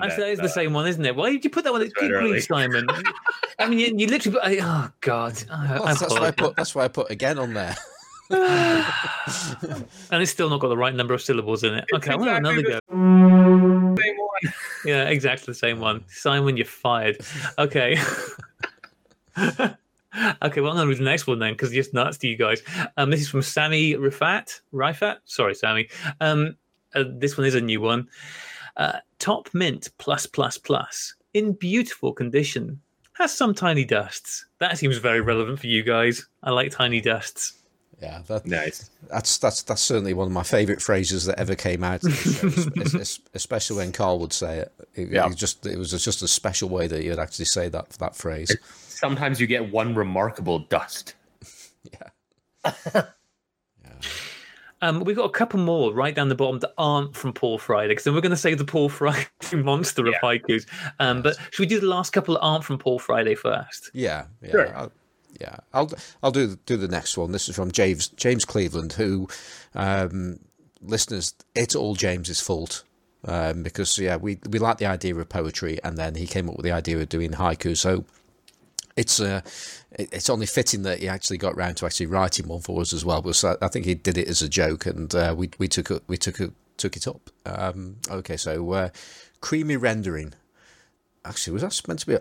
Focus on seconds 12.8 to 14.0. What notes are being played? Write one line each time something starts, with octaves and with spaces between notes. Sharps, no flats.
F#3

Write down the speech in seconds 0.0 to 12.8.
Actually, that is uh, the same one, isn't it? Why did you put that one? Keep Right reading. Simon. I mean, you, you literally. Put, oh God, I, Well, that's, why I put. That's why I put again on there. and it's still not got the right number of syllables in it. Okay, I'm have another the go.